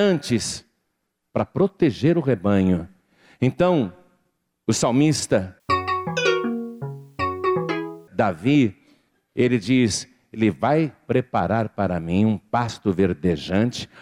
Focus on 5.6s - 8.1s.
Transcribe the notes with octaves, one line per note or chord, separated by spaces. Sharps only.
F#2 F#4
F#4
E3
B4
F#4 A#4
A#3
C#3
F#2 F#4
F#4
E3
E4 G#4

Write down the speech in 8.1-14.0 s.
Davi, ele diz: ele vai preparar para mim um pasto verdejante,